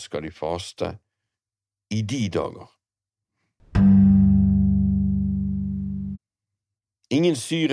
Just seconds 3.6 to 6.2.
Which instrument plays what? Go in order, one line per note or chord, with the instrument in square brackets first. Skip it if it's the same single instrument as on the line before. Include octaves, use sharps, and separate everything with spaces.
[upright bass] D2 G2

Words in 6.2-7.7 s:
Ingen syr